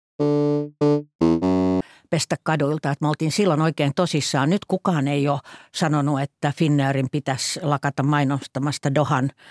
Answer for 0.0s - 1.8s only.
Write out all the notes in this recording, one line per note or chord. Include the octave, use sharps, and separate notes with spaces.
D3
D3
E2
F#2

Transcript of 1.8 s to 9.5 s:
pestä kaduilta. Että me oltiin silloin oikein tosissaan. Nyt kukaan ei ole sanonut, että Finnairin pitäisi lakata mainostamasta Dohan,